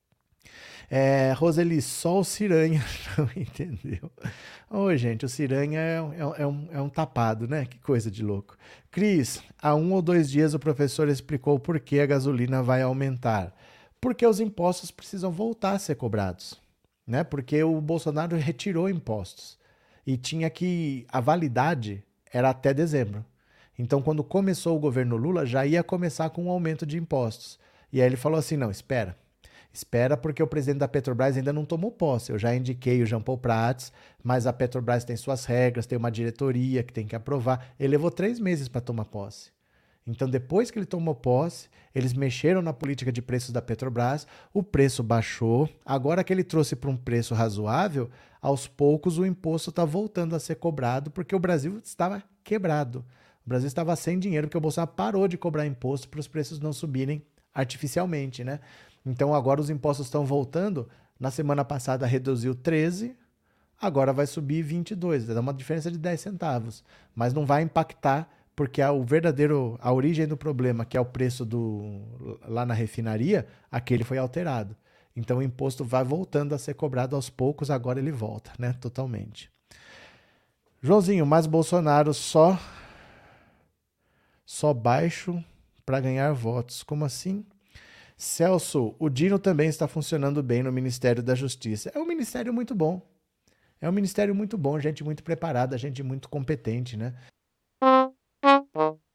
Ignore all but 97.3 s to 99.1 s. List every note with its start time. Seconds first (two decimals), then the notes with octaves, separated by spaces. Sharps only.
97.82 C4
98.45 C#4
98.76 D#3